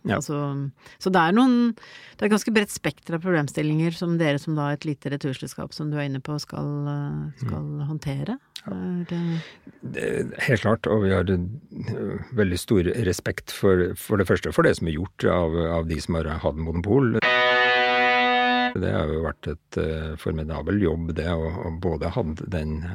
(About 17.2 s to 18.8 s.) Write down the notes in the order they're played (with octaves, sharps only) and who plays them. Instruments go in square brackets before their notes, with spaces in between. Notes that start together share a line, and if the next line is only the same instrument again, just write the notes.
[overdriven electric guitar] B3 D#5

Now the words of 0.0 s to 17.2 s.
Ja. Altså, så det er noen Det er ganske bredt spekter av problemstillinger som dere som da et lite returselskap som du er inne på, skal, eh, skal mm. håndtere. Det... Det, helt klart, og vi har veldig stor respekt for, for det første for det som er gjort av, av, de som har hatt monopol.